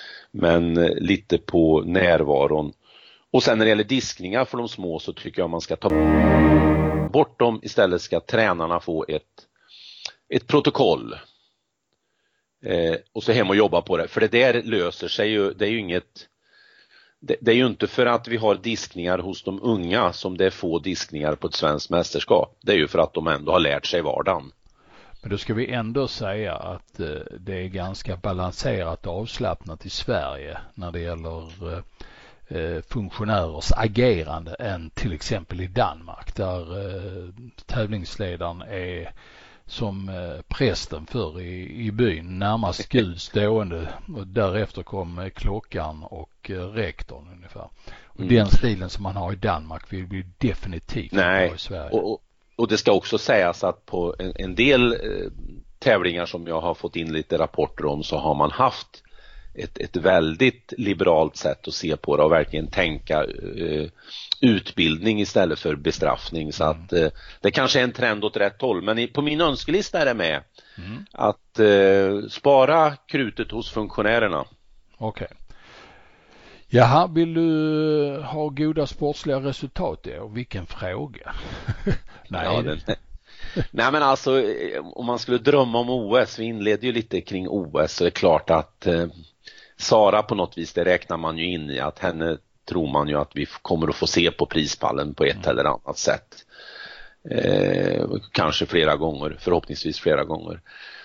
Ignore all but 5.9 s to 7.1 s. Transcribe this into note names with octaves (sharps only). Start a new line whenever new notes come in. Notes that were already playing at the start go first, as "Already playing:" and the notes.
Already playing: D#2 D#3 G3 A#3